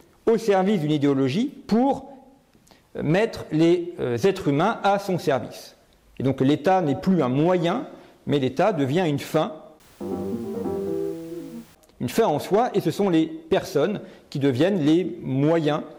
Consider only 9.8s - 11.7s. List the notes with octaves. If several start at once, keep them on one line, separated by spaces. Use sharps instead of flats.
G2 F4
G4
F2
G2 F4
G4
A#2
A2 G4
G2 A#4
F2 G4
G2
E3
F4
C#4
A#3